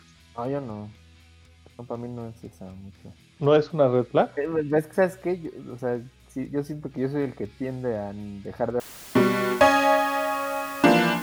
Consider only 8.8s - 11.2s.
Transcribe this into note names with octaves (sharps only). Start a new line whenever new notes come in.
B2 G3
C#4 C#5 D#5 G#5
E3 F3 A#3 D4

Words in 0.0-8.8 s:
No, yo no. No, para mí no es esa mucho. ¿No es una red flag? Eh, Es que, ¿sabes qué? Yo, o sea, sí, yo siento que yo soy el que tiende a dejar de